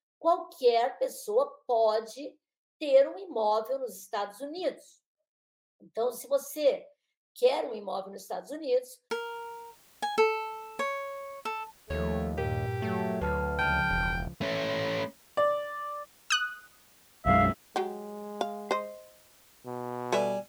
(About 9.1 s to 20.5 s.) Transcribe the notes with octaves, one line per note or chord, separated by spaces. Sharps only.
A#4
G#5
A4
C#5
A4
D#2 F3 A3 C#5
G2 A#2 G4 A#4
F#3 A3
D2 B4 A5 F6
C#2 F3 G5 A5 F6
E1
A3 C#4
D5
D#6 F#6
B1 F#2 G#3 E5 F5
F#3 G#3 G4
F5
C5 D#5
B2
G3 A4 B4 E5 G#5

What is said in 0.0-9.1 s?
qualquer pessoa pode ter um imóvel nos Estados Unidos. Então, se você quer um imóvel nos Estados Unidos,